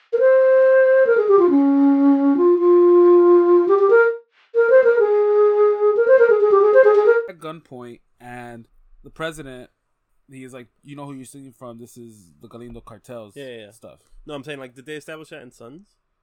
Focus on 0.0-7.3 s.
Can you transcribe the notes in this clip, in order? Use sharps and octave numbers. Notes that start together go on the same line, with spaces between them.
A#4
C5
A#4
G#4
G4
F4
C#4
F4
F4
G4
G4
A#4
A#4
C5
A#4
G#4
A#4
C5
A#4
G#4
G#4
G4
G#4
C5
G#4
G#4
A#4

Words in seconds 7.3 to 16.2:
at gunpoint and the president, he's like, you know who you're singing from? This is the Galindo cartels. Yeah, yeah, yeah. stuff. No, I'm saying like, did they establish that in Sons?